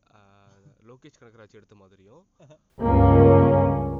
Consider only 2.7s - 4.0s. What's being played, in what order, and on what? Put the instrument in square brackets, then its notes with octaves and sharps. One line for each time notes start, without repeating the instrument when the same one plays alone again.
[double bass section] C#2 G2 A#3 C#4